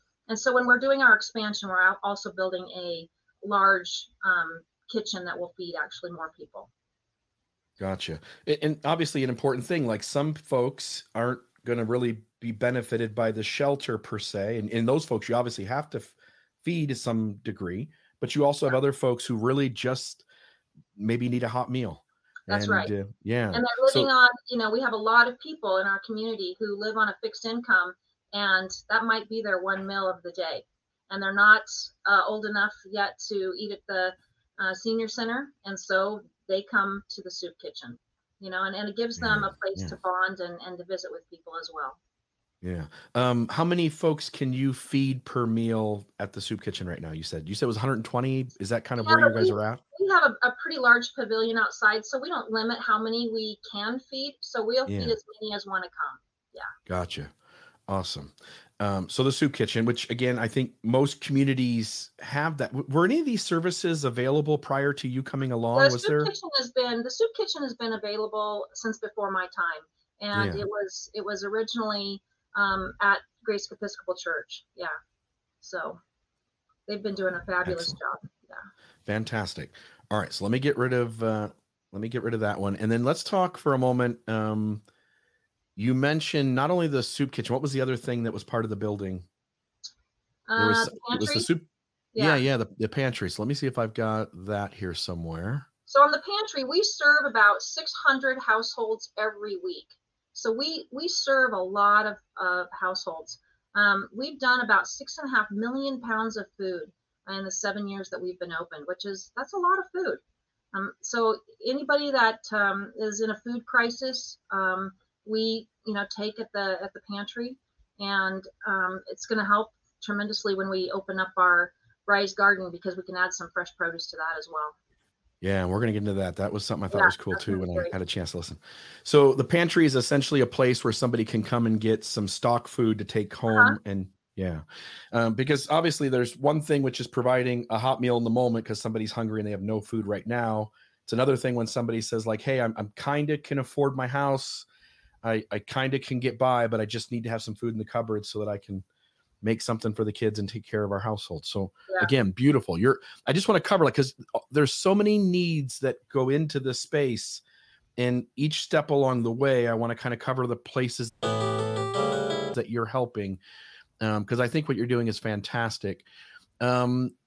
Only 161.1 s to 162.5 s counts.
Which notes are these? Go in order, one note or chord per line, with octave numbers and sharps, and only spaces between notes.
A2 E3 B3 F#4
G4
A4
G4
D2 C#3 G3 G4
F#4
E4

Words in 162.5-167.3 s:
that you're helping because um, I think what you're doing is fantastic. Um,